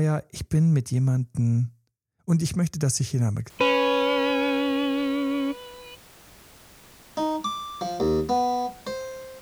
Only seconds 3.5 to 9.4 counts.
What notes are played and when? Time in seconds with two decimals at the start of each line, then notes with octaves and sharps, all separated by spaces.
3.61 C#4 B4
7.17 D#4
7.44 D6
7.81 F3
8.00 D#2
8.29 B3
8.87 C5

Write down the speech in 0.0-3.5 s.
ja, ich bin mit jemandem und ich möchte, dass sich jeder,